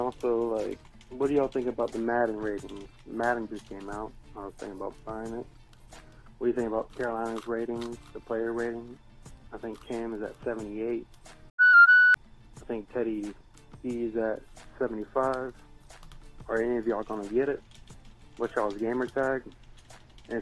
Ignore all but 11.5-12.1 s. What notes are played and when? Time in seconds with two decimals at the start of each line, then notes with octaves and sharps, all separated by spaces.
11.59 F#6
11.73 F6
11.87 F#6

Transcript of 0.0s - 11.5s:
also, like, what do y'all think about the Madden ratings? Madden just came out. I was thinking about buying it. What do you think about Carolina's ratings, the player ratings? I think Cam is at 78.